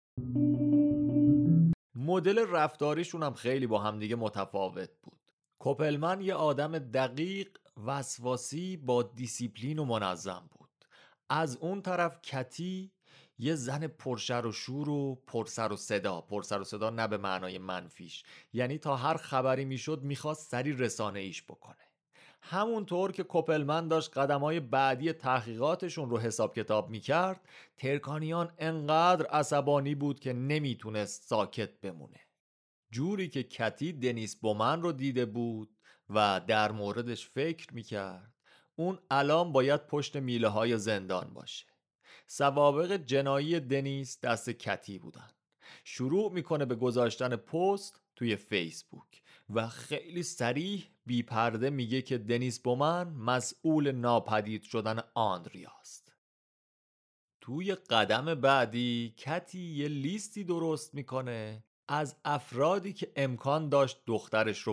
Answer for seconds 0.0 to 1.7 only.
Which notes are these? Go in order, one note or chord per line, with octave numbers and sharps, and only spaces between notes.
B2
D4
D4
D4
B2
D4
C3
E3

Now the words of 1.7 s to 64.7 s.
مدل رفتاریشون هم خیلی با همدیگه متفاوت بود. کپلمن یه آدم دقیق وسواسی با دیسیپلین و منظم بود. از اون طرف کتی یه زن پرشر و شور و پرسر و صدا. پرسر و صدا نه به معنای منفیش. یعنی تا هر خبری می‌شد می‌خواست سریع رسانه ایش بکنه. همونطور که کپلمن داشت قدمای بعدی تحقیقاتشون رو حساب کتاب می‌کرد ترکانیان انقدر عصبانی بود که نمی‌تونست ساکت بمونه. جوری که کتی دنیس بومن رو دیده بود و در موردش فکر می‌کرد. اون الان باید پشت میله های زندان باشه. سوابق جنایی دنیس دست کتی بودن. شروع می‌کنه به گذاشتن پست توی فیسبوک و خیلی سریح بیپرده میگه که دنیس بومن مسئول ناپدید شدن آندریاست. توی قدم بعدی کتی یه لیستی درست می‌کنه از افرادی که امکان داشت دخترش رو